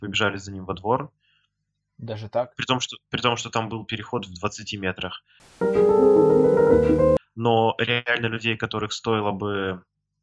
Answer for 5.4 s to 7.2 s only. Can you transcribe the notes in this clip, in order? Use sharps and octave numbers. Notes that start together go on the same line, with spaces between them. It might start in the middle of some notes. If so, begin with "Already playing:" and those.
G3 A#4
G#4
G3
A4
C4 G#4
D#3 A4
A#4
C4
B4
G3 A#4
A#4
D#2 B4
D#3
C5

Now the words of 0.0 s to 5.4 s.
побежали за ним во двор, Даже так? при том, что, при том, что там был переход в 20 метрах.